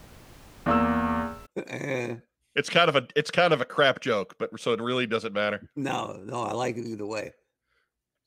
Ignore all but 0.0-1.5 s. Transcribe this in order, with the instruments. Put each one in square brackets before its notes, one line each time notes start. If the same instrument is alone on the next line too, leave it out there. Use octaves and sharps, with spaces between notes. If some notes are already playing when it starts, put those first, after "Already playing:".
[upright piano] E2 A#3 E6